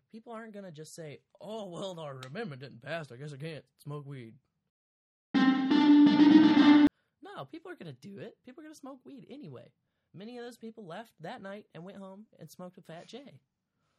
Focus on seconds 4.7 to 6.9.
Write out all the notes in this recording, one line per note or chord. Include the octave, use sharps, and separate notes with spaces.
C4
D4
D4
D#4
D#4
D4
C4
D4